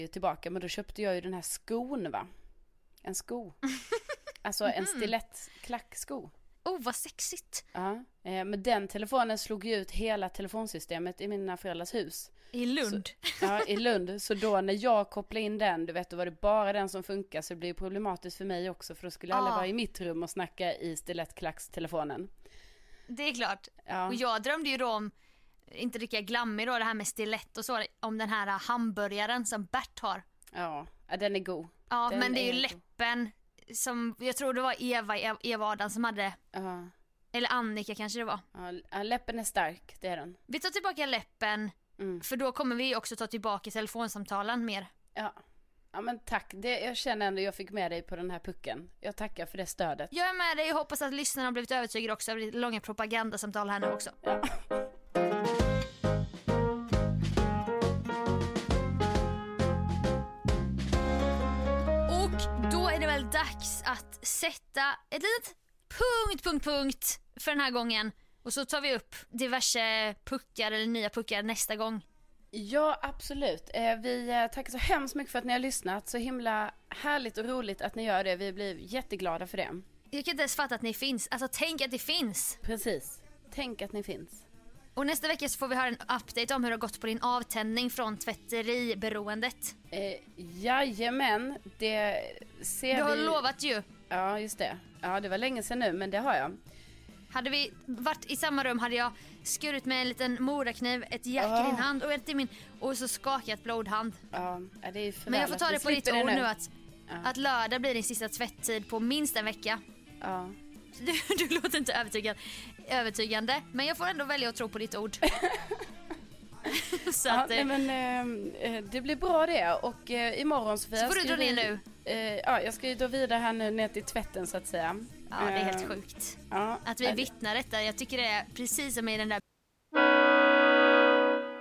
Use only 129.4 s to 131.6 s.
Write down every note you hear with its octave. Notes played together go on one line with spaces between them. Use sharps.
B3 C#4 D#4 B4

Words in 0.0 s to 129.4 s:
ju tillbaka, men då köpte jag ju den här skon va. En sko. Alltså en stilett klacksko. Oh vad sexigt. Ja, eh, men den telefonen slog ju ut hela telefonsystemet i mina föräldrars hus. I Lund. Ja, i Lund. Så då när jag kopplade in den, du vet, då var det bara den som funkar. Så det blir problematiskt för mig också. För då skulle alla Ah. vara i mitt rum och snacka i stilettklackstelefonen. Det är klart. Ja. Och jag drömde ju då om, inte lika glammig då, det här med stilett och så, om den här hamburgaren som Bert har. Ja, ja den är god. Ja, Den men det är ju god. läppen som, jag tror det var Eva, Eva Adam som hade, Ja, eller Annika kanske det var. ja, läppen är stark, det är den. Vi tar tillbaka läppen, Mm. för då kommer vi också ta tillbaka telefonsamtalen mer. Ja. Ja men tack, det, jag känner ändå jag fick med dig på den här pucken. Jag tackar för det stödet. Jag är med dig och hoppas att lyssnarna har blivit övertygade också av det långa propagandasamtal här nu också. Ja. Dags att sätta ett litet punkt, punkt, punkt för den här gången. Och så tar vi upp diverse puckar eller nya puckar nästa gång. Ja, absolut. Eh, Vi eh, tackar så hemskt mycket för att ni har lyssnat. Så himla härligt och roligt att ni gör det. Vi blir jätteglada för det. Jag kan inte ens fatta att ni finns. Alltså tänk att det finns. Precis. Tänk att ni finns. Och nästa vecka så får vi höra en update om hur det har gått på din avtändning från tvätteriberoendet. Eh, jajamän, det ser Du har vi... lovat ju. Ja, just det. Ja, det var länge sedan nu, men det har jag. Hade vi varit i samma rum hade jag skurit med en liten morakniv, ett jack i Ah. din hand och ett i min och så skakat blodhand. Ja, ja, det är för Men jag får ta vi det på ditt ord det nu att, att lördag blir din sista tvätttid på minst en vecka. Ja. Du, du låter inte övertygad, övertygande men jag får ändå välja att tro på ditt ord. så Ja, att, nej, eh, men eh, eh, det blir bra det och eh, imorgon Sofia Så får du dra ner nu. Eh, ja, jag ska ju då vidare här nu ner till tvätten så att säga. ja det är helt Eh, sjukt. Ja, Att vi vittnar detta, jag tycker det är precis som i den där